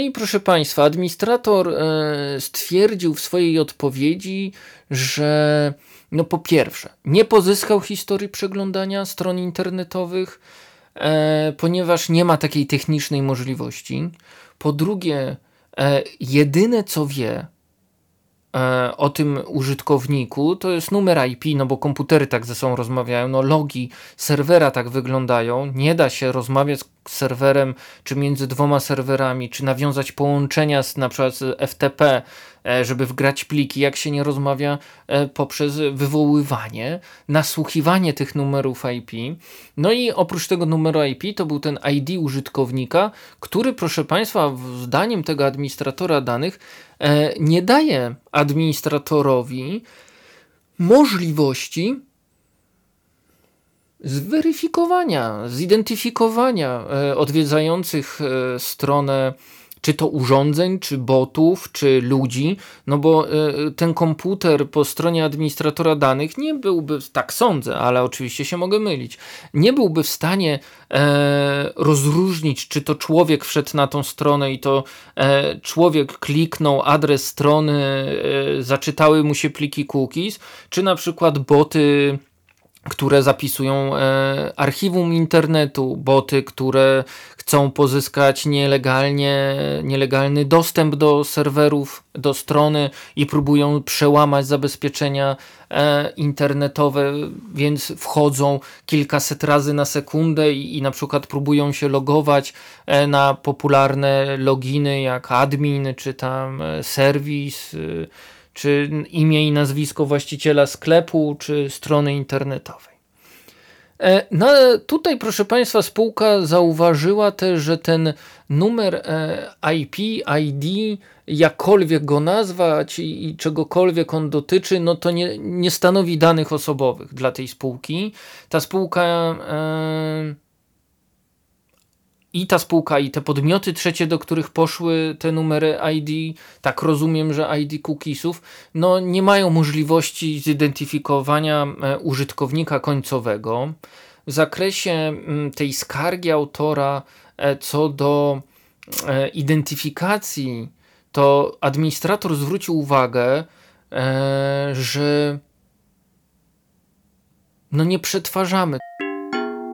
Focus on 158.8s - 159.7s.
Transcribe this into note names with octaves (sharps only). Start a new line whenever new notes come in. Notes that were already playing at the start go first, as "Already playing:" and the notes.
Already playing: F5
D4 G4
B3 F4 G#4 G5